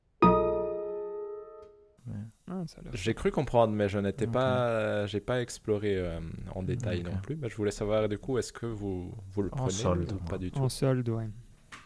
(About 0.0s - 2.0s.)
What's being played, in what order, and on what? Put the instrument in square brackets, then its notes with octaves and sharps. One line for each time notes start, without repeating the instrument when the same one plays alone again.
[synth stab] B1 D#6 [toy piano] F4 [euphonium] G#4 [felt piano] A4 D#5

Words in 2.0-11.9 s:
mais- Ah, J'ai cru comprendre, mais je n'étais pas, j'ai pas exploré euh, en détail non plus. Mais je voulais savoir du coup, est-ce que vous, vous le En prenez solde, ou moi. pas du tout? En solde, ouais.